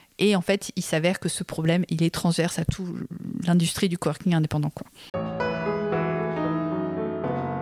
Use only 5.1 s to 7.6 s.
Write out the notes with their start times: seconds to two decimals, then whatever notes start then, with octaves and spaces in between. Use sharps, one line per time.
5.14 A1 C#5
5.40 E3 B4
5.66 G#3 G#4
5.92 E3 F#4
6.18 A3
6.36 D#4
6.44 E3
6.72 F#2
6.97 A3
7.24 F#1 B3